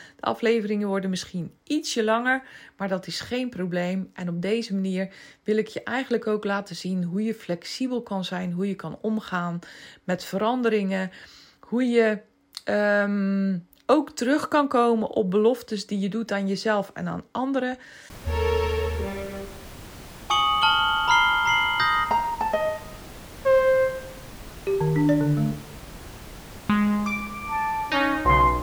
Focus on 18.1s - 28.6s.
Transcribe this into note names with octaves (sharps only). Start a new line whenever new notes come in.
D#2 A4 A#4 C#5
G3
G#5 C#6 D#6 C#7 F#7
A5 F6 F#7 G7
A#5 B5 F6 C7 G7
A#5 C7 F#7
D#6 G6 A#6
A#5
A5
D#5
C5
G4
D#3
D4
D5
D3
A3
G#3
D6 D7
A5
C#4 D#4
B1 C#3 C6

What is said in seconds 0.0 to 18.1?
De afleveringen worden misschien ietsje langer, maar dat is geen probleem. En op deze manier wil ik je eigenlijk ook laten zien hoe je flexibel kan zijn, hoe je kan omgaan met veranderingen, hoe je ehm, ook terug kan komen op beloftes die je doet aan jezelf en aan anderen.